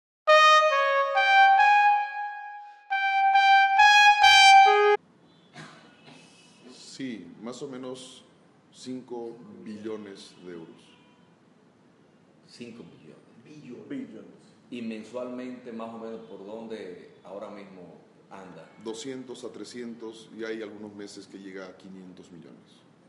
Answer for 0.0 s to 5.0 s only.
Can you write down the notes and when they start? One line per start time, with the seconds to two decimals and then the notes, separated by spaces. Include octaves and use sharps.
0.28 D#5
0.71 C#5
1.16 G5
1.59 G#5
2.91 G5
3.34 G5
3.78 G#5
4.22 G5
4.66 G#4